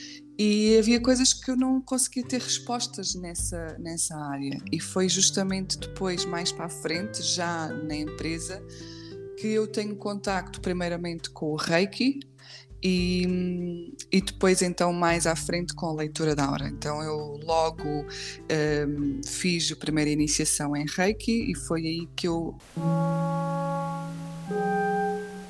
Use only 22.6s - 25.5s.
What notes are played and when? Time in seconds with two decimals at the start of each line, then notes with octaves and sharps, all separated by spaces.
22.77 E3 C#4
24.48 F#3 G#4 G5